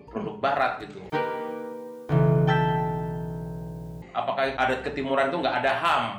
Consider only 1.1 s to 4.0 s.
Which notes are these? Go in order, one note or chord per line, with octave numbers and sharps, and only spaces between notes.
A#3 D#4 G4 A#4 B4
B1 C#3 E3
G5 A5 E6 G6 B6